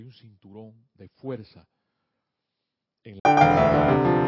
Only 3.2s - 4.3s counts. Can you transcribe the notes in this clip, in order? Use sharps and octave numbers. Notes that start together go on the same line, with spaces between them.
D3 G5
G5
E1 F5
D2 E5
D3
C3
F3